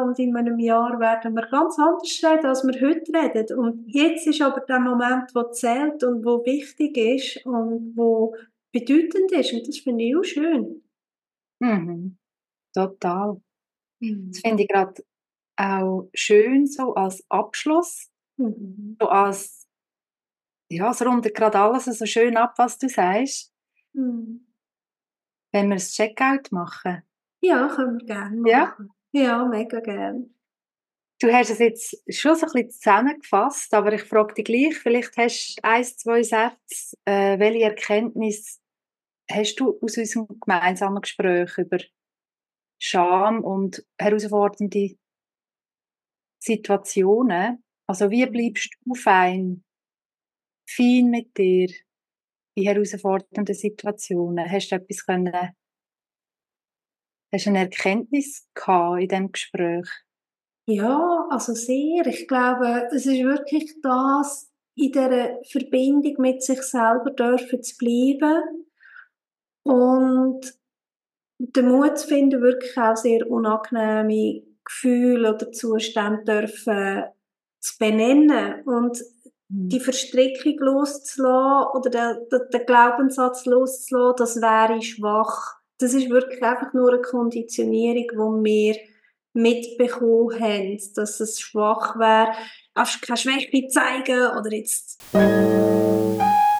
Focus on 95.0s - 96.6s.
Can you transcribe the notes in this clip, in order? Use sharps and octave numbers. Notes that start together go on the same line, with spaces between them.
A2 G3 D#5 G#6
G5 G#5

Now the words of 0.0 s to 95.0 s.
und in einem Jahr werden wir ganz anders reden, als wir heute reden. Und jetzt ist aber der Moment, wo zählt und wo wichtig ist und wo bedeutend ist und das finde ich auch schön. Mhm. Total. Das finde ich gerade auch schön so als Abschluss, Mhm. so als, ja, es rundet gerade alles so schön ab, was du sagst, Mhm. Wenn wir das Checkout machen. Ja, können wir gerne Ja? machen. Ja, mega gerne. Du hast es jetzt schon so ein bisschen zusammengefasst, aber ich frage dich gleich, vielleicht hast du ein, zwei Sätze, äh, welche Erkenntnis hast du aus unserem gemeinsamen Gespräch über Scham und herausfordernde Situationen? Also wie bleibst du fein, fein mit dir in herausfordernden Situationen? Hast du etwas können, hast du eine Erkenntnis gehabt in diesem Gespräch? Ja, also sehr. Ich glaube, es ist wirklich das, in dieser Verbindung mit sich selber dürfen zu bleiben und den Mut zu finden, wirklich auch sehr unangenehme Gefühle oder Zustände dürfen zu benennen und. Die Verstrickung loszulassen oder den, den, den Glaubenssatz loszulassen, das wäre schwach. Das ist wirklich einfach nur eine Konditionierung, die wir mitbekommen haben, dass es schwach wäre, darfst keine Schwäche zeigen oder jetzt